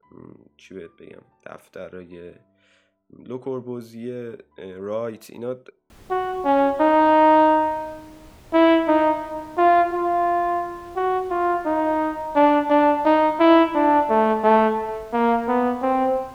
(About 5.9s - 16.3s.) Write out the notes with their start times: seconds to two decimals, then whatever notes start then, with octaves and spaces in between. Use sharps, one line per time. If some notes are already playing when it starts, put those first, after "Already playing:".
6.10 F#4
6.45 C#4
6.80 D#4
8.54 E4
8.88 D#4
9.58 F4
9.92 F4
10.96 F#4
11.31 F4
11.66 D#4
12.35 D4
12.70 D4
13.05 D#4
13.39 E4
13.75 D4
14.09 A3
14.44 A3
15.13 A#3
15.48 B3
15.82 C4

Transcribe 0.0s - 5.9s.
چی بهت بگم دفترهای لوکوربوزیه رایت اینا